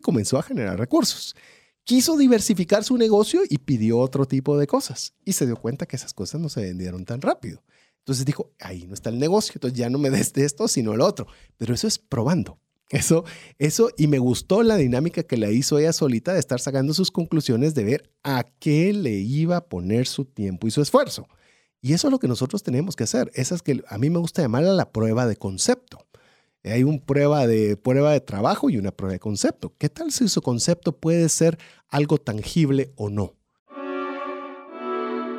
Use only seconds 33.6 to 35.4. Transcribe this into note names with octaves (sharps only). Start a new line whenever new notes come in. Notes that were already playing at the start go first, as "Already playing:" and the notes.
C#4 D4 F#4 D5
B3 D4 E4 F#4 A4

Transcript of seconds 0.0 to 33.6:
comenzó a generar recursos. Quiso diversificar su negocio y pidió otro tipo de cosas y se dio cuenta que esas cosas no se vendieron tan rápido. Entonces dijo, ahí no está el negocio, entonces ya no me des de esto, sino el otro. Pero eso es probando. Eso, eso, y me gustó la dinámica que la hizo ella solita de estar sacando sus conclusiones, de ver a qué le iba a poner su tiempo y su esfuerzo. Y eso es lo que nosotros tenemos que hacer. Esa es que a mí me gusta llamarla la prueba de concepto. Hay una prueba de, prueba de trabajo y una prueba de concepto. ¿Qué tal si su concepto puede ser algo tangible o no?